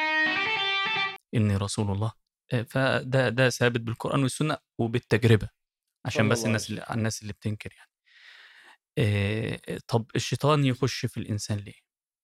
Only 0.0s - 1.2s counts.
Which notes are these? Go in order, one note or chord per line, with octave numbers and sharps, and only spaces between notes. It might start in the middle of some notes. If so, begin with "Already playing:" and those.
Already playing: D#4
F#4
G4
A4
G4
A4
G4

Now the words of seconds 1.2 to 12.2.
إني رسول الله. إيه، فده ده ثابت بالقرآن والسنة وبالتجربة عشان بس الناس اللي الناس اللي بتنكر يعني. إيه طب الشيطان يخش في الإنسان ليه؟